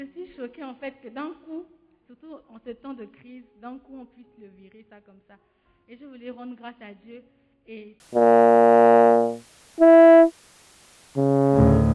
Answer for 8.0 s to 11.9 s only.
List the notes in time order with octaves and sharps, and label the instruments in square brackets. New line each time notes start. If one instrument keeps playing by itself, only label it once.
[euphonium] A#2
E4
[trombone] C#3
[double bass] D2 A2